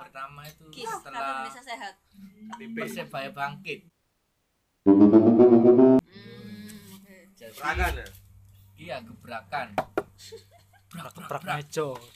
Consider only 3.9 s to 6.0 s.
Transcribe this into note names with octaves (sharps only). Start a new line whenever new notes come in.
G2
G#2
A2
A#2
B2
A#2
B2
C3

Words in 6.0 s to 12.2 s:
Hmm, oke. Jadi ya. iya gebrakan. Brak brak Prak brak mejo.